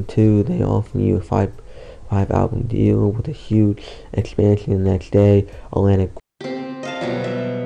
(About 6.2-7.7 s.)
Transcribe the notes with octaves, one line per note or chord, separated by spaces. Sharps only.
C4 G4
D#5 F5 A5
B2 F#3 G3
E5